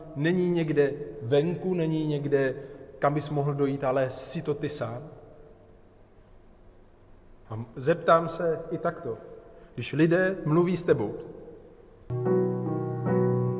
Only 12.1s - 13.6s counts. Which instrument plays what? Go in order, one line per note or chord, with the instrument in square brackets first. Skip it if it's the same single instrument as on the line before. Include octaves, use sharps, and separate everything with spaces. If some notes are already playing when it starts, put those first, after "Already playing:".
Already playing: [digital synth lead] B2 [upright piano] D#3
[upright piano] F#3 B3 F#4
D#3
F#3 B3 F#4